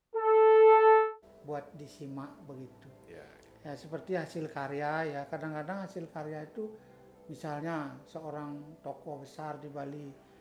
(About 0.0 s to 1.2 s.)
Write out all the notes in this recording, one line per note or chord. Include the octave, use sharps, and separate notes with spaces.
A4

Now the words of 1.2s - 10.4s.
buat disimak begitu. Ya. Ya seperti hasil karya ya. Kadang-kadang hasil karya itu Misalnya seorang tokoh besar di Bali